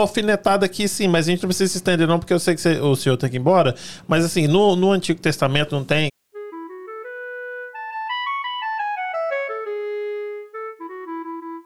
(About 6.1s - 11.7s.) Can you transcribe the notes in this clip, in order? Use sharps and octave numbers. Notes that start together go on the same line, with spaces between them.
G#4
E4
F#4
A4
B4
A5
A5
B5
C#6
B5
A5
G#5
F#5
E5
C#5
A4
G#4
A4
E4
F#4
E4
E4
E4